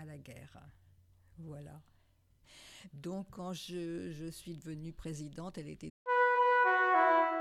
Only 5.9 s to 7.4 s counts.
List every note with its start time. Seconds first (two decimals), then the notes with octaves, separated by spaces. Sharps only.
6.07 B4
6.36 B4
6.65 F#4
6.94 E4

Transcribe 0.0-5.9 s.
la guerre. Voilà. Donc, quand je, je suis devenue présidente, elle était